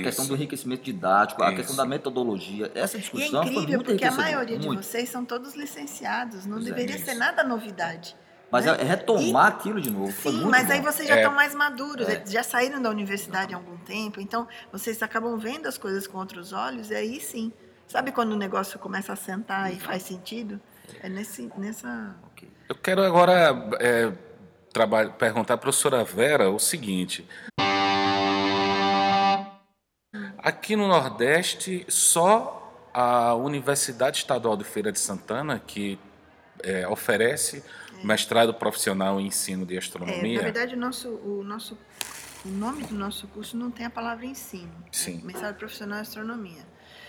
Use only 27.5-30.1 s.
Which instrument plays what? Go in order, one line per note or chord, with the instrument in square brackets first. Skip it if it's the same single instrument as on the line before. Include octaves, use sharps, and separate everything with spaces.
[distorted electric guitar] G3 D4